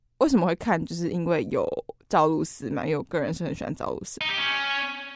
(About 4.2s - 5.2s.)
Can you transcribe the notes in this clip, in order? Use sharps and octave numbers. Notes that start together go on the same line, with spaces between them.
D#4
G4
C#4